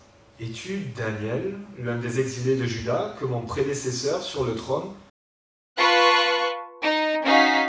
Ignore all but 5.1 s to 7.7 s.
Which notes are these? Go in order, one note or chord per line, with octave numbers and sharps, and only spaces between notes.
F4 B4 A5 C#6 F#6
D#4
C#4 D#4 F#4 F5 B6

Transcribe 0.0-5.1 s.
Es-tu Daniel, l'un des exilés de Juda, que mon prédécesseur sur le trône